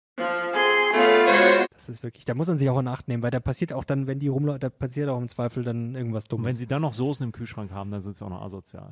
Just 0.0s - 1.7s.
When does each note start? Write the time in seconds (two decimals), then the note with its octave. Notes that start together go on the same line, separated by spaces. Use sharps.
0.17 F3
0.53 C4 G#4 C6
0.93 A3 B3 C#4 F4 F5
1.27 G#3 F#4 C5 C#5